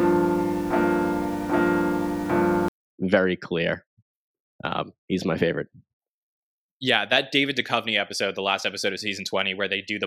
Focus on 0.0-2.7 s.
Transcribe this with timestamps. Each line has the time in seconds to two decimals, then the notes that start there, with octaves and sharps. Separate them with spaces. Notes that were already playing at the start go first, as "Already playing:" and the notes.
Already playing: G2 F3 A#3
0.70 G2 F3 A#3
1.49 G2 F3 A#3
2.29 G2 F3 A#3